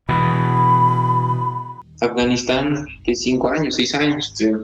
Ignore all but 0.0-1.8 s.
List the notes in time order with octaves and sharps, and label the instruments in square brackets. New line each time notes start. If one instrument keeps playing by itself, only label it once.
[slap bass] B2 E3 [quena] B5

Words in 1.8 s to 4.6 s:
Afganistán que cinco años, seis años.